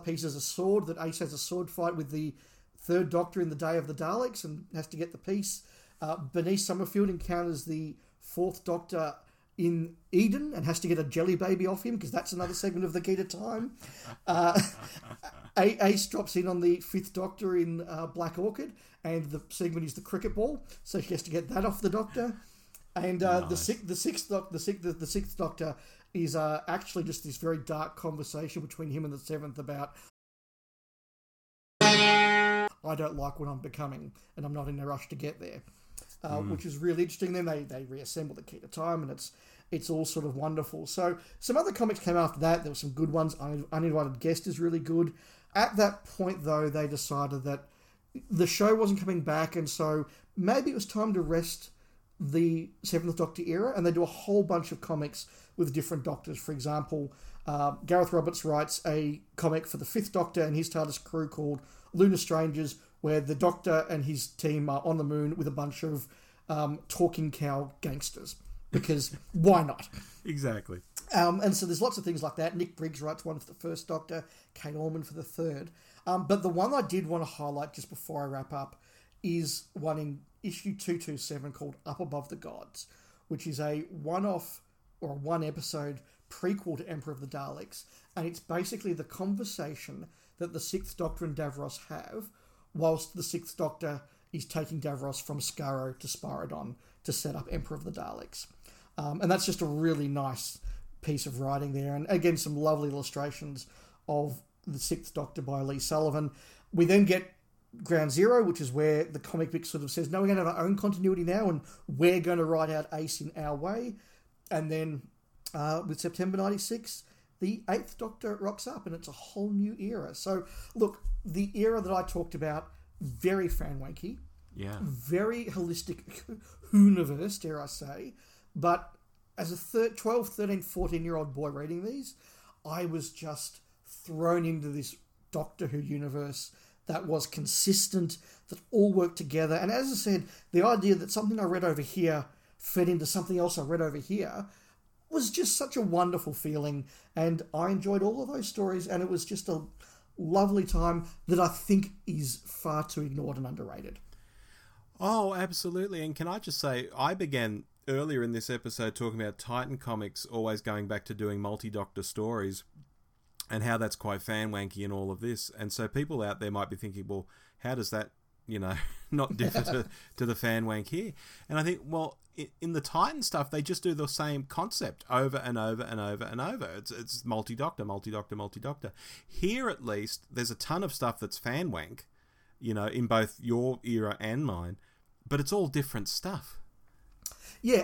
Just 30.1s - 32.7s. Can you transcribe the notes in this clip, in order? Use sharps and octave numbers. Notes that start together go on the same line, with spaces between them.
G#3